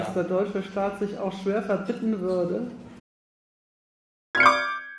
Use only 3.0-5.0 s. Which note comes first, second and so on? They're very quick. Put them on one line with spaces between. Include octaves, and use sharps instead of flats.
G#6 F6 C#7 G6 D6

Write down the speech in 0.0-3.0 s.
dass der deutsche Staat sich auch schwer verbitten würde,